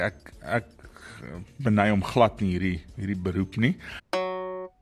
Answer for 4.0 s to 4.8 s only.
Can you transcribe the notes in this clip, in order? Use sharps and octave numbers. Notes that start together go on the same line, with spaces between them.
F#3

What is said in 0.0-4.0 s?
Ek ek beny om glad nie hierdie hierdie beroep nie.